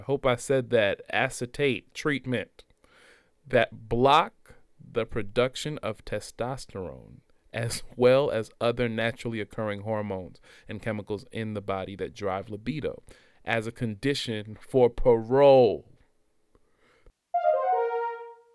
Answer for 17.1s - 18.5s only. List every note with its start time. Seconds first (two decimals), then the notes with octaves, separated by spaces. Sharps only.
17.34 F5
17.44 D#5
17.53 C5
17.63 F#5
17.72 A#4